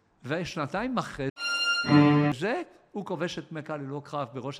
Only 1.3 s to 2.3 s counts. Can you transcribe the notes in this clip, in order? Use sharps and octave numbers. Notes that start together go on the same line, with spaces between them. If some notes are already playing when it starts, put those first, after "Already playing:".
F6
D3